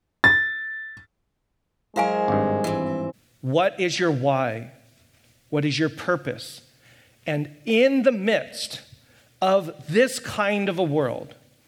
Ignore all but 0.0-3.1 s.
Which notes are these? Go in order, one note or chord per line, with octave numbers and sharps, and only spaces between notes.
A6
F#3 G#3 E4 A#4 C5 F5 G#5
G#1 G2
E3 C4